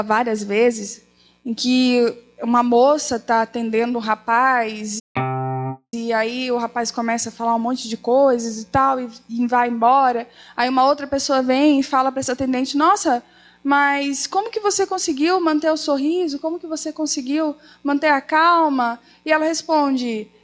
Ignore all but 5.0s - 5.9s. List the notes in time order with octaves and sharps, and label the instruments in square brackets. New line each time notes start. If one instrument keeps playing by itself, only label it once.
[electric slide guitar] C3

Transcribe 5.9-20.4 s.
e aí o rapaz começa a falar um monte de coisas e tal e, e vai embora. Aí uma outra pessoa vem e fala para essa atendente: "Nossa, mas como que você conseguiu manter o sorriso? Como que você conseguiu manter a calma?" E ela responde: